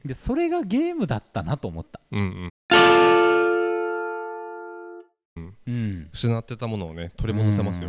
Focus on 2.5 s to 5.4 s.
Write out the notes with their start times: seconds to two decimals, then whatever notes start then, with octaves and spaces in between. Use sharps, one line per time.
2.71 F4 A4 D5